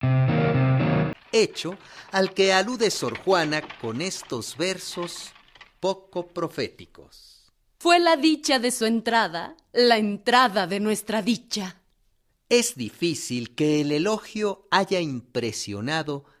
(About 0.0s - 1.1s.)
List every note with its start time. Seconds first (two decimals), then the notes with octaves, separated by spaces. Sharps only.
0.03 C3
0.28 D#3 F#3 A#3
0.54 C3
0.80 D#3 F#3 A#3